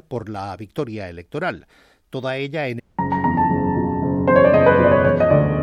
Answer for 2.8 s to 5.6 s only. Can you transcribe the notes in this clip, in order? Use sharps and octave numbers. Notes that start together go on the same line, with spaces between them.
F#1 A#5
A#5
E2 A#5
A5
F#1
B2
F#1
E2 C5
C#5
D5
F#1 D#5
B4
B2
D5
C#5
E1 C#5
D#5
D2 D5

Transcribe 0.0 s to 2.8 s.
por la victoria electoral toda ella en